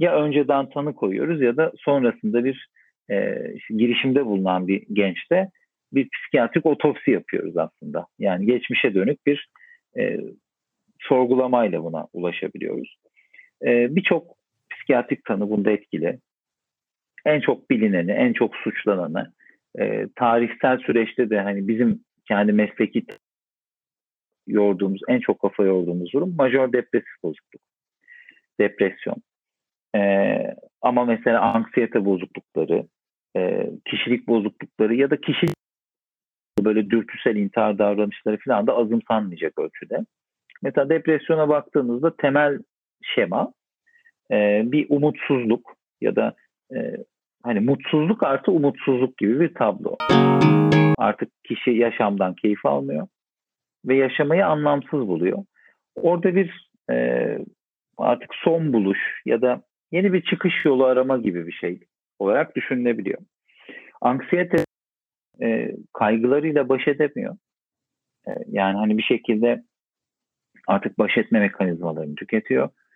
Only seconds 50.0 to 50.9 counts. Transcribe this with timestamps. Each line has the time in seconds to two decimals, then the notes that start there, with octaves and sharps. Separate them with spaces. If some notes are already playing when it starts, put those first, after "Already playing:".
Already playing: A#4 D#5
50.09 C#3 F#3 A#3 C#5
50.41 D#3 G#3
50.72 D#3 G#3 C#5